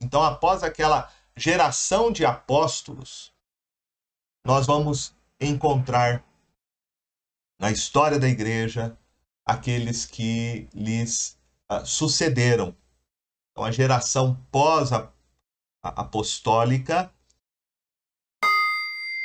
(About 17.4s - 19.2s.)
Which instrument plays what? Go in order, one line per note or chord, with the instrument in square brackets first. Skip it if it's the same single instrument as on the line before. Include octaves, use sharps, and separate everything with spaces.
[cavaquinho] D#6 [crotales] C7